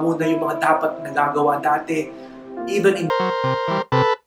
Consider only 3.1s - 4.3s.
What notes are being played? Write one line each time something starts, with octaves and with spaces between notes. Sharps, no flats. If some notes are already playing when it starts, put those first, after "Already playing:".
Already playing: A#4 C5
F#3
C3
E3 G3
C3 A4 B4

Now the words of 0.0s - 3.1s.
muna yung mga dapat nagagawa dati. Even in